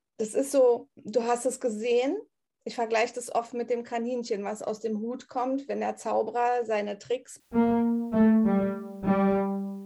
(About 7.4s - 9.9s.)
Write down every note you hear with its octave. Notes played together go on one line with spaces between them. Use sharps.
A#3
A3
G3
G3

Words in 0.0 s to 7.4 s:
das ist so, du hast es gesehen. Ich vergleiche das oft mit dem Kaninchen, was aus dem Hut kommt, wenn der Zauberer seine Tricks